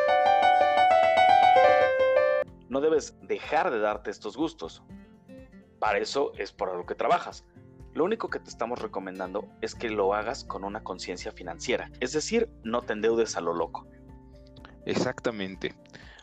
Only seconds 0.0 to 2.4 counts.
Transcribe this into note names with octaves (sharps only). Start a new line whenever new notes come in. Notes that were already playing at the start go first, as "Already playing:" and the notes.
Already playing: C5 D5
F#5
G5
F#5
D5
F#5
E5
E5
F#5
G5
F#5
C5
D5
C5
C5
C5
D5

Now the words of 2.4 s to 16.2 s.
no debes dejar de darte estos gustos. Para eso es por lo que trabajas. Lo único que te estamos recomendando es que lo hagas con una conciencia financiera, es decir, no te endeudes a lo loco. Exactamente.